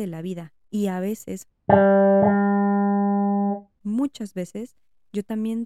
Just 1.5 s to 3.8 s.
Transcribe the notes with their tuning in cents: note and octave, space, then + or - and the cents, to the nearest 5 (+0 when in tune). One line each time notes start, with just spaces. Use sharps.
G3 +5
G3 +45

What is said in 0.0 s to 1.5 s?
de la vida y a veces,